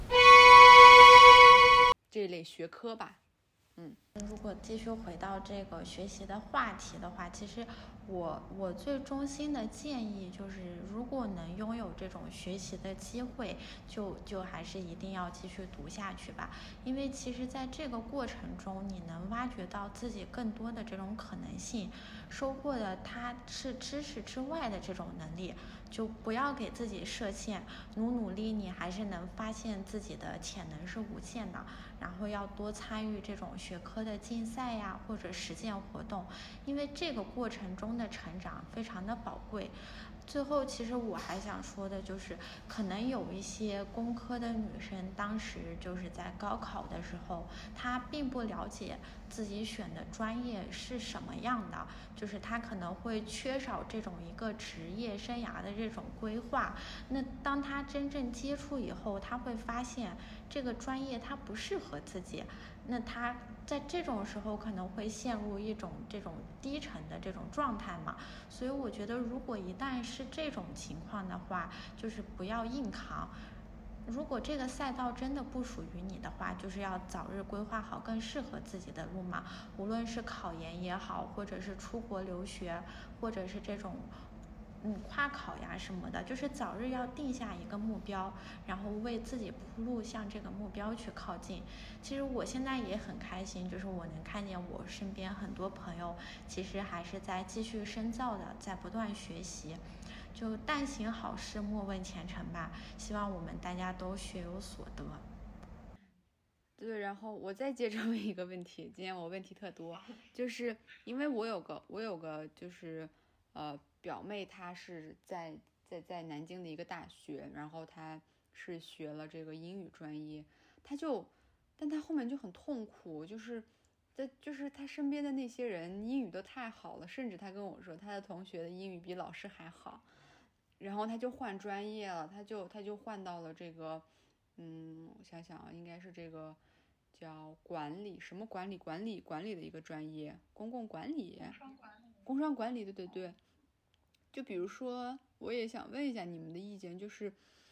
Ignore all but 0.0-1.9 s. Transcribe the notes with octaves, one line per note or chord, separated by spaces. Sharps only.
B4 B5 C#6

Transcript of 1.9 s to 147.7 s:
这类学科吧。嗯，如果继续回到这个学习的话题的话，其实我我最衷心的建议就是，如果能拥有这种学习的机会，就就还是一定要继续读下去吧。因为其实在这个过程中，你能挖掘到自己更多的这种可能性，收获的它是知识之外的这种能力。就不要给自己设限，努努力，你还是能发现自己的潜能是无限的。然后要多参与这种。学科的竞赛呀，或者实践活动，因为这个过程中的成长非常的宝贵。最后，其实我还想说的就是，可能有一些工科的女生，当时就是在高考的时候，她并不了解自己选的专业是什么样的，就是她可能会缺少这种一个职业生涯的这种规划。那当她真正接触以后，她会发现这个专业它不适合自己。那她在这种时候可能会陷入一种这种低沉的这种状态嘛。所以我觉得，如果一旦是是这种情况的话，就是不要硬扛。如果这个赛道真的不属于你的话，就是要早日规划好更适合自己的路嘛。无论是考研也好，或者是出国留学，或者是这种。嗯，跨考呀什么的，就是早日要定下一个目标，然后为自己铺路，向这个目标去靠近。其实我现在也很开心，就是我能看见我身边很多朋友，其实还是在继续深造的，在不断学习。就但行好事，莫问前程吧。希望我们大家都学有所得。对，然后我再接着问一个问题，今天我问题特多，就是因为我有个，我有个，就是呃。表妹她是在在在南京的一个大学，然后她是学了这个英语专业，她就，但她后面就很痛苦，就是在就是他身边的那些人英语都太好了，甚至他跟我说他的同学的英语比老师还好，然后他就换专业了，他就他就换到了这个，嗯，我想想啊，应该是这个叫管理什么管理管理管理的一个专业，公共管理，工商管理，工商管理，对对对。就比如说，我也想问一下你们的意见，就是，